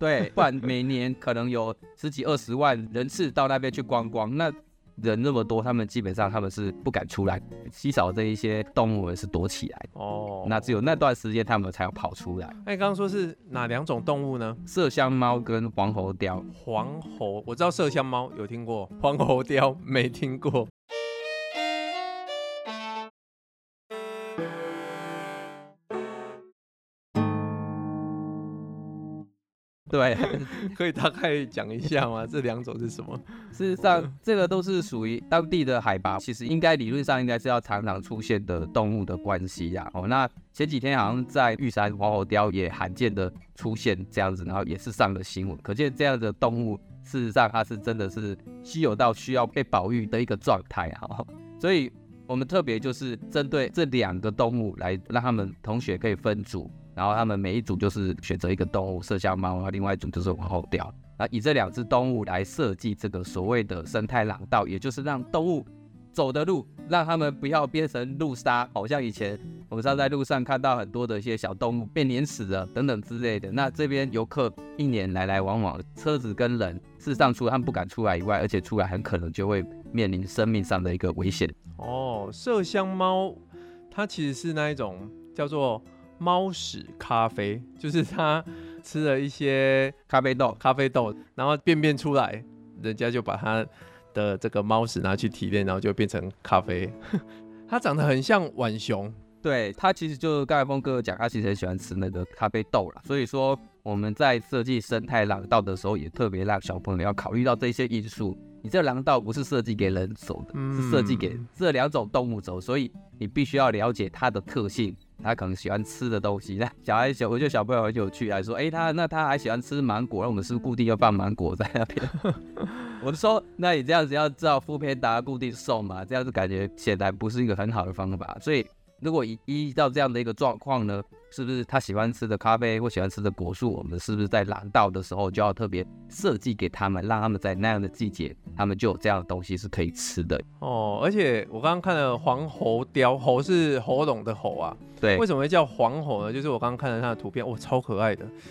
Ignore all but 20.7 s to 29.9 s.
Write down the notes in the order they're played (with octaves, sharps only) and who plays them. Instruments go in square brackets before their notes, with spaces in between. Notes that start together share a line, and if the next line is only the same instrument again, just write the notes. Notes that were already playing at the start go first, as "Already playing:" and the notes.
[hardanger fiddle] A#4 D5
D#5
D#4 F5
F#4
D5
A3 A4
[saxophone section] G3 A3
[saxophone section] D3 G3 [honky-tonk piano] E3
[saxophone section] C3 G#3 [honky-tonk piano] A3 F#4
[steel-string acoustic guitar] G#2 D#3 A3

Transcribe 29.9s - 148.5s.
对，可以大概讲一下吗？这两种是什么？事实上，这个都是属于当地的海拔，其实应该理论上应该是要常常出现的动物的关系呀。哦，那。前几天好像在玉山黄喉貂也罕见的出现这样子，然后也是上了新闻，可见这样的动物事实上它是真的是稀有到需要被保育的一个状态哈。所以我们特别就是针对这两个动物来让他们同学可以分组，然后他们每一组就是选择一个动物，麝香猫，然后另外一组就是黄喉貂，那以这两只动物来设计这个所谓的生态廊道，也就是让动物走的路，让他们不要变成路杀，好像以前我们常在路上看到很多的一些小动物被碾死了等等之类的。那这边游客一年来来往往，车子跟人，事实上除了他们不敢出来以外，而且出来很可能就会面临生命上的一个危险。哦，麝香猫它其实是那一种叫做猫屎咖啡，就是它吃了一些咖啡豆，咖啡豆，然后便便出来，人家就把它。的这个猫屎拿去提炼，然后就变成咖啡。它长得很像浣熊，对，他其实就刚才峰哥讲，他其实很喜欢吃那个咖啡豆啦。所以说我们在设计生态廊道的时候，也特别让小朋友要考虑到这些因素。你这廊道不是设计给人走的，嗯、是设计给这两种动物走，所以你必须要了解它的特性。他可能喜欢吃的东西，那小孩小，我觉得小朋友很有趣，还说，哎、欸，他那他还喜欢吃芒果，那我们是不是固定要放芒果在那边？我就说，那你这样子要照 foodpanda 固定送嘛？这样子感觉显然不是一个很好的方法，所以。如果依依照这样的一个状况呢，是不是他喜欢吃的咖啡或喜欢吃的果树，我们是不是在廊道的时候就要特别设计给他们，让他们在那样的季节，他们就有这样的东西是可以吃的哦。而且我刚刚看了黄喉貂，喉是喉咙的喉啊，对，为什么会叫黄喉呢？就是我刚刚看了它的图片，哇，超可爱的。